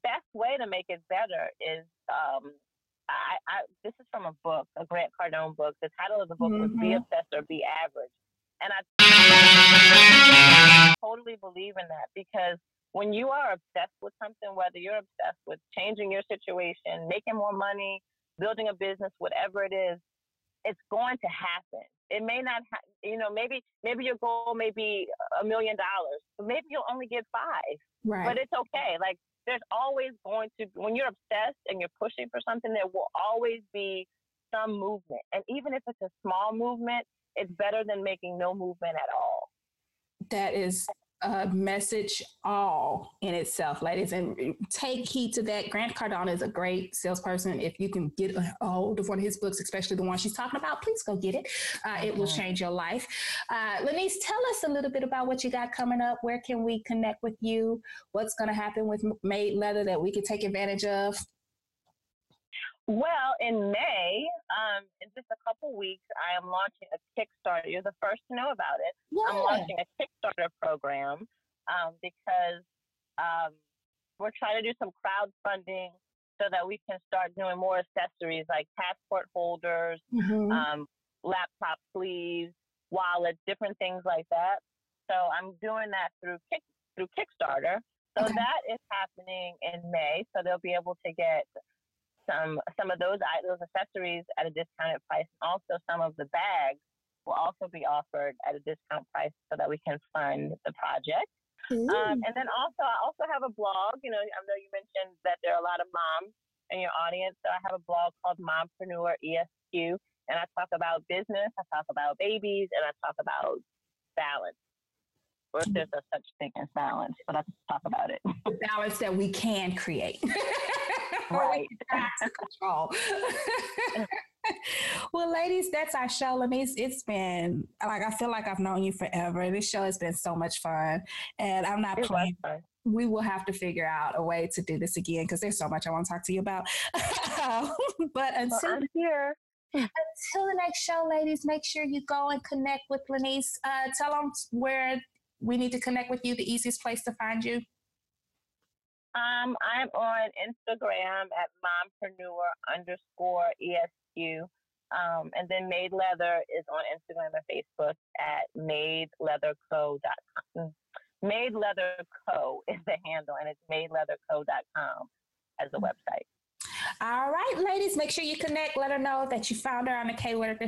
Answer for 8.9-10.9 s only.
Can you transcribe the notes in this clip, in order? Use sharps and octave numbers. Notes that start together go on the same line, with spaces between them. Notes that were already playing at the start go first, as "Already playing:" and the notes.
G#3
G#3
F#3
F#3
F#3
F#3
F#3
G#3
C#4
C#3
E3
E3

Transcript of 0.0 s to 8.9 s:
best way to make it better is um, I, I, this is from a book, a Grant Cardone book. The title of the book mm-hmm. was Be Obsessed or Be Average. And I